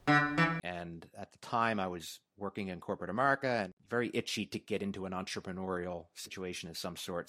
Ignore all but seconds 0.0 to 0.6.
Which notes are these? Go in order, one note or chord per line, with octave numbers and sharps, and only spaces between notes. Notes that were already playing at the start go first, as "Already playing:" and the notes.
D3
E3